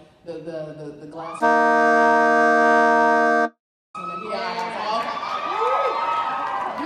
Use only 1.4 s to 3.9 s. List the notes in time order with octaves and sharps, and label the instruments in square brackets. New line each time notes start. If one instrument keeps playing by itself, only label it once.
[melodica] A#3 D#4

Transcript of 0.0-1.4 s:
the the the, the glass